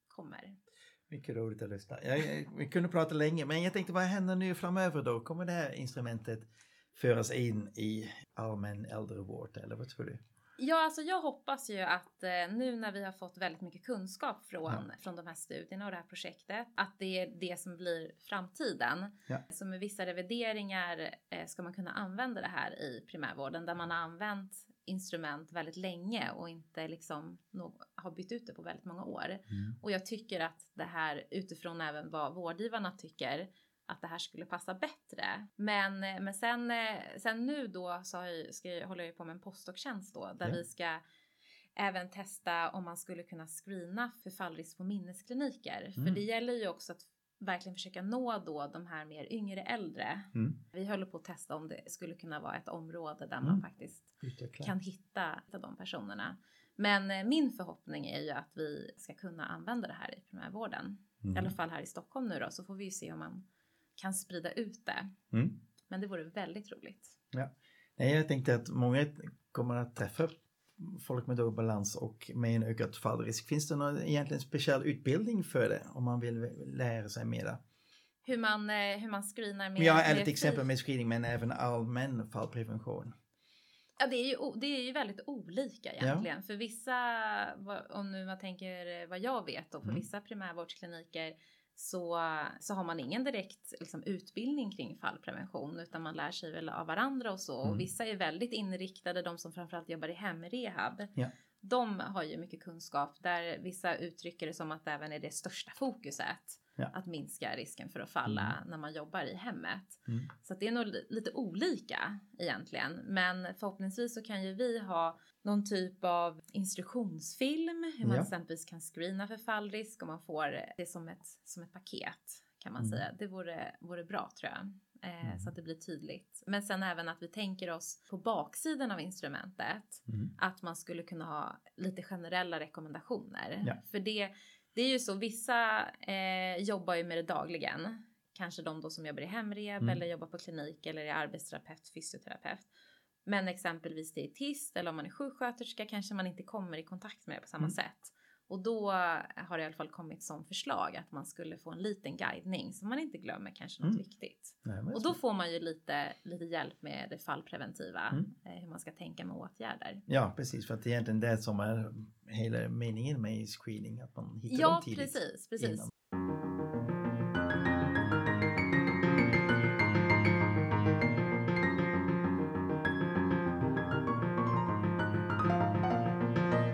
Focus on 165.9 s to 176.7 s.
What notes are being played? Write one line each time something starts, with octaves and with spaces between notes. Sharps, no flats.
F#2
D#3
F#2
D#3
A#2
F3
A#2
F3
F2 F#6
C#3 F3 G#6
F2 A#6
C#3 F3
G#2 G#6
D#3 F6
G#2 A#6
D#3 C7
F#2 C#7
C#3 F3 A#6
F#2 C7
C#3 F3
A#2 C#7
F3 C7
A#2 F#6
F3
G#2 C7
F3
G#2 C7
F3 C#7
G#2
D#3
G#2
D#3
A#2 C7
F3
A#2
F3
C7
F#2 A#6
F3
F#2
F3
F#2
D#3
F#2
D#3
F#2 G#6
F3
F#2
F3
F2
C3 D#3
F2 G#6
C3 D#3 F6
A#2 C#6
F3
A#2 C#6
C6
F3 A#5
G#2 C6
F3
G#2 F#6
F3
G#2 F6
D#6
F3
F5
G#2 F5
F3
F#5
A#2 F5
F3
A#2
F3
A#2 D#5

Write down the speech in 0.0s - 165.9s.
kommer. Mycket roligt att lyssna. Jag, vi kunde prata länge, men jag tänkte vad händer nu framöver då? Kommer det här instrumentet föras in i allmän äldrevård eller vad tror du? Ja, alltså jag hoppas ju att eh, nu när vi har fått väldigt mycket kunskap från, ja. från de här studierna och det här projektet, att det är det som blir framtiden. Ja. Så med vissa revideringar eh, ska man kunna använda det här i primärvården där man har använt instrument väldigt länge och inte liksom no har bytt ut det på väldigt många år. Mm. Och jag tycker att det här utifrån även vad vårdgivarna tycker att det här skulle passa bättre. Men, men sen, sen nu då så jag, ska jag, håller jag på med en postdoktjänst då där mm. vi ska även testa om man skulle kunna screena för fallrisk på minneskliniker. Mm. För det gäller ju också att verkligen försöka nå då de här mer yngre äldre. Mm. Vi håller på att testa om det skulle kunna vara ett område där mm. man faktiskt kan hitta, hitta de personerna. Men eh, min förhoppning är ju att vi ska kunna använda det här i primärvården. Mm. I alla fall här i Stockholm nu då så får vi ju se om man kan sprida ut det. Mm. Men det vore väldigt roligt. Ja. Nej, jag tänkte att många kommer att träffa folk med dålig balans och med en ökad fallrisk. Finns det någon egentligen speciell utbildning för det om man vill lära sig mera? Hur man, eh, hur man screenar med Ja, eller till exempel med screening men även allmän fallprevention. Ja, det är ju, det är ju väldigt olika egentligen. Ja. För vissa, om nu man tänker vad jag vet då, på mm. vissa primärvårdskliniker så, så har man ingen direkt liksom, utbildning kring fallprevention utan man lär sig väl av varandra och så. Mm. Och vissa är väldigt inriktade, de som framförallt jobbar i hemrehab. Ja. De har ju mycket kunskap där vissa uttrycker det som att det även är det största fokuset. Ja. Att minska risken för att falla mm. när man jobbar i hemmet. Mm. Så det är nog lite olika egentligen. Men förhoppningsvis så kan ju vi ha någon typ av instruktionsfilm. Hur man ja. exempelvis kan screena för fallrisk och man får det som ett, som ett paket kan man mm. säga. Det vore, vore bra tror jag. eh, mm. så att det blir tydligt. Men sen även att vi tänker oss på baksidan av instrumentet mm. att man skulle kunna ha lite generella rekommendationer. Ja. För det, det är ju så, vissa eh, jobbar ju med det dagligen. Kanske de då som jobbar i hemreb mm. eller jobbar på klinik eller är arbetsterapeut, fysioterapeut. Men exempelvis dietist eller om man är sjuksköterska kanske man inte kommer i kontakt med det på samma mm. sätt. Och då har det i alla fall kommit som förslag att man skulle få en liten guidning så man inte glömmer kanske något mm. viktigt. Nej, och då får man ju lite, lite hjälp med det fallpreventiva, mm. Eh, hur man ska tänka med åtgärder. Ja, precis, för att det är egentligen det som är hela meningen med screening, att man hittar ja, dem tidigt. Ja, precis, precis.